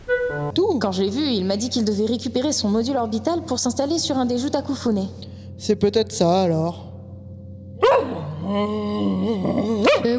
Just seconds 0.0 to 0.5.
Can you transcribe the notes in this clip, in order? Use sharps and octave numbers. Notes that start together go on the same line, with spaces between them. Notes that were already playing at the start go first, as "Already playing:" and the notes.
B4
D3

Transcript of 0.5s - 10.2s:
tout. Quand je l'ai vu, il m'a dit qu'il devait récupérer son module orbital pour s'installer sur un des Jutakufune. C'est peut-être ça alors. Euh,